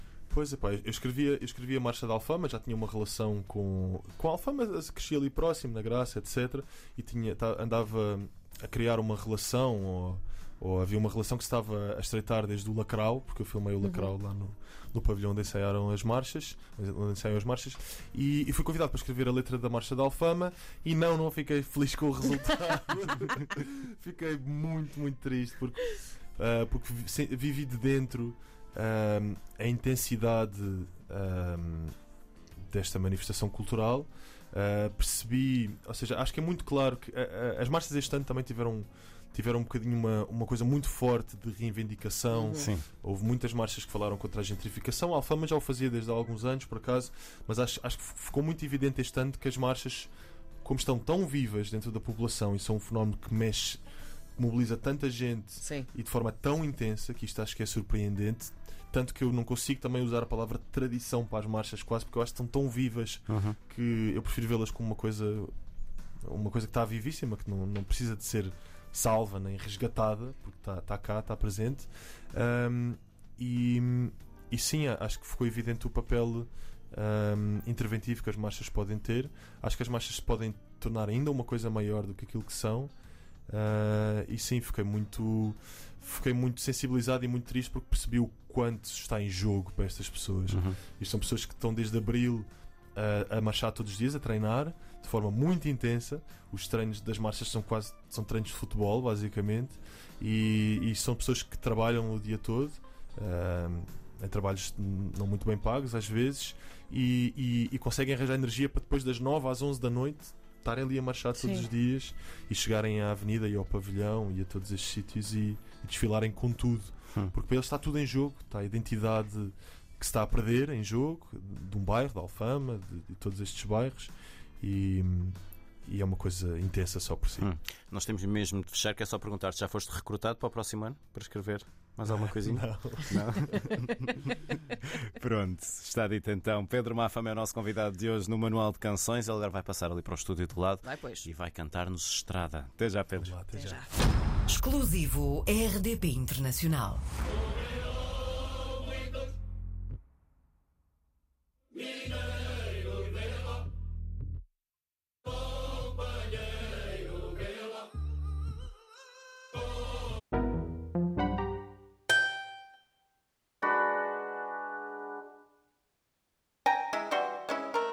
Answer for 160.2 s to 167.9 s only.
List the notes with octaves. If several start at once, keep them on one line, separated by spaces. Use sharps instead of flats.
G#1 B2 B3 E4 A#4 B4
E2
F3
B1 G2 D4 C5 F#5 B5
G4 A#5
G5
G#3 D4 F#4 B4
G5 G#5 A#5
G#3 E4
E3 G3 F#4 C6
G#3 C#4 E4
A3 A#4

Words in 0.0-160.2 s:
Pois é, pá, eu escrevia, eu escrevia a Marcha da Alfama, já tinha uma relação com, com a Alfama, cresci ali próximo, na Graça, etc. E tinha, andava a criar uma relação, ou, ou havia uma relação que se estava a estreitar desde o Lacrau, porque eu filmei o Lacrau lá no, no pavilhão onde ensaiaram as marchas, onde ensaiam as marchas, e, e fui convidado para escrever a letra da Marcha da Alfama, e não, não fiquei feliz com o resultado. fiquei muito, muito triste, porque, ah, porque vivi de dentro ahm, a intensidade ahm, desta manifestação cultural. Ah, percebi, ou seja, acho que é muito claro que ah, ah, as marchas este ano também tiveram, tiveram um bocadinho uma, uma coisa muito forte de reivindicação. Uhum. Sim. Houve muitas marchas que falaram contra a gentrificação. A Alfama já o fazia desde há alguns anos, por acaso, mas acho, acho que ficou muito evidente este ano que as marchas, como estão tão vivas dentro da população e são um fenómeno que mexe, mobiliza tanta gente Sim. e de forma tão intensa que isto acho que é surpreendente. Tanto que eu não consigo também usar a palavra tradição para as marchas, quase porque eu acho que estão tão vivas Uhum. que eu prefiro vê-las como uma coisa uma coisa que está vivíssima, que não, não precisa de ser salva nem resgatada, porque está, está cá, está presente. Ahm, e, e sim, acho que ficou evidente o papel ahm, interventivo que as marchas podem ter. Acho que as marchas se podem tornar ainda uma coisa maior do que aquilo que são. Ah, e sim, fiquei muito, fiquei muito sensibilizado e muito triste porque percebi o quanto está em jogo para estas pessoas. Uhum. Isto são pessoas que estão desde abril a, a marchar todos os dias, a treinar de forma muito intensa. Os treinos das marchas são quase são treinos de futebol, basicamente, e, e são pessoas que trabalham o dia todo. ahm, em trabalhos não muito bem pagos às vezes e, e- e conseguem arranjar energia para depois das 9 às 11 da noite estarem ali a marchar todos Sim. os dias e chegarem à avenida e ao pavilhão e a todos estes sítios e, e desfilarem com tudo Hum. porque para eles está tudo em jogo está a identidade que se está a perder em jogo de um bairro, de Alfama, de, de todos estes bairros e, e é uma coisa intensa só por si. Hum. Nós temos mesmo de fechar, que é só perguntar se já foste recrutado para o próximo ano para escrever mais alguma coisinha? Não. Não? Pronto, está dito então. Pedro Mafama é o nosso convidado de hoje no Manual de Canções. Ele agora vai passar ali para o estúdio de lado Vai, pois. e vai cantar-nos Estrada. Até já, Pedro. Vá, até Até já. já. Exclusivo RDP Internacional.